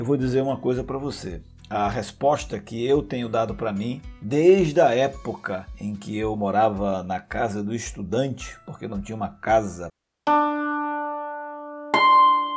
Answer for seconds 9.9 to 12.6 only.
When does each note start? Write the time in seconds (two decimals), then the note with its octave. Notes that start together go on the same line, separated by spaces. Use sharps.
10.27 D4
11.94 C6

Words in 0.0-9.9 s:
vou dizer uma coisa para você a resposta que eu tenho dado para mim desde a época em que eu morava na casa do estudante, porque não tinha uma casa